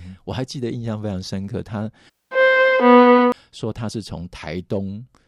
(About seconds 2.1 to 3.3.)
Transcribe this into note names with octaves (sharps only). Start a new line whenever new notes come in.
C5
B3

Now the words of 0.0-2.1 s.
我还记得印象非常深刻，他